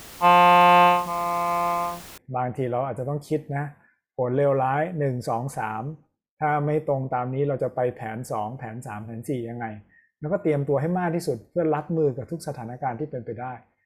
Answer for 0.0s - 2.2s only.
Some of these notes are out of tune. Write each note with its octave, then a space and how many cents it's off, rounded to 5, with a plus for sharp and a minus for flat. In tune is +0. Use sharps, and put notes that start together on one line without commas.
F3 +20
F3 -15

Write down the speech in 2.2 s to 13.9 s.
บางทีเราอาจจะต้องคิดนะ ผลเลวร้าย 1 2 3 ถ้าไม่ตรงตามนี้เราจะไปแผน 2 แผน 3 แผน 4 ยังไง แล้วก็เตรียมตัวให้มากที่สุดเพื่อรับมือกับทุกสถานการณ์ที่เป็นไปได้